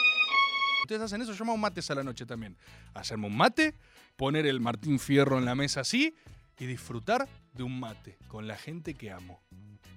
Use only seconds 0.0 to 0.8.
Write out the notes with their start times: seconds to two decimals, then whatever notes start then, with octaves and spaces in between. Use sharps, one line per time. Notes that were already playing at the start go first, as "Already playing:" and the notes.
Already playing: D#6
0.32 C#6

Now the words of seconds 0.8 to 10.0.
Ustedes hacen eso, yo me hago mates a la noche también. Hacerme un mate, poner el Martín Fierro en la mesa así y disfrutar de un mate con la gente que amo.